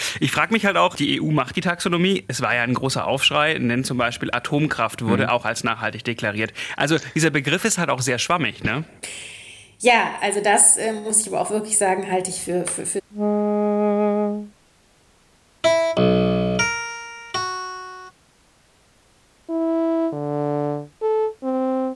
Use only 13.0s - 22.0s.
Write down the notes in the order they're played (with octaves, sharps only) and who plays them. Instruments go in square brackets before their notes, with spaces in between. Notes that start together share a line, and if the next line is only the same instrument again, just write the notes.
[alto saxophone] G#3
[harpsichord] E4
B1
A#4
F#4
[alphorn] E4
D3
A4
C4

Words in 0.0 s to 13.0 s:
Ich frage mich halt auch, die EU macht die Taxonomie. Es war ja ein großer Aufschrei, nennt zum Beispiel Beispiel Atomkraft wurde mhm. auch als nachhaltig deklariert. Also dieser Begriff ist halt auch sehr schwammig, ne? Ja, also das äh, muss ich aber auch wirklich sagen, halte ich für, für, für